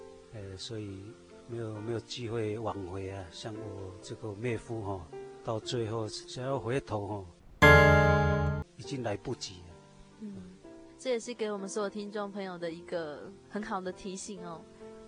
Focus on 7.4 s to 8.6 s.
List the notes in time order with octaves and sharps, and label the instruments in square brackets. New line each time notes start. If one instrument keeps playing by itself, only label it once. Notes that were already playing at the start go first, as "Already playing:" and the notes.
[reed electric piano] E2 F6 [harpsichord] D3 [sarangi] G#3 [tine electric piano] C6 G#6 C7